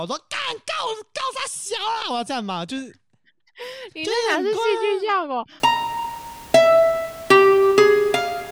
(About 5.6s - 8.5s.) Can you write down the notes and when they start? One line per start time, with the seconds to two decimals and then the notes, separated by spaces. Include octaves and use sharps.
5.63 A#5
6.54 E5
7.30 G4
7.78 G#4
8.14 F5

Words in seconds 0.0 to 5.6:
我说干告我告他小啊！我要这样吗？就是你这哪是戏剧效果？